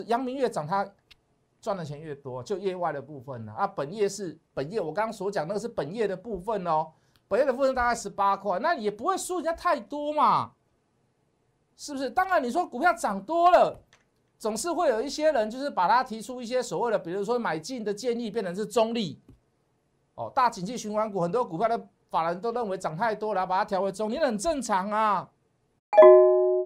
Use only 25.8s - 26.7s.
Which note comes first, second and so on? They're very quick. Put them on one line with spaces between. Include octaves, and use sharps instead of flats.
G#5 D#5 F#4